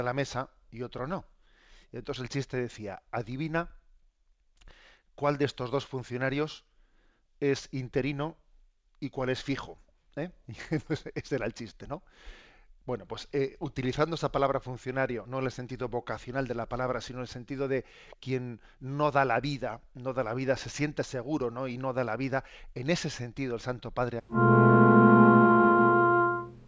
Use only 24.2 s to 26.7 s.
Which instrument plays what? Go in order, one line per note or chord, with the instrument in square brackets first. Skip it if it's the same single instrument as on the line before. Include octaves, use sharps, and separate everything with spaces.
[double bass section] B2 G#3 A3 [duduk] F4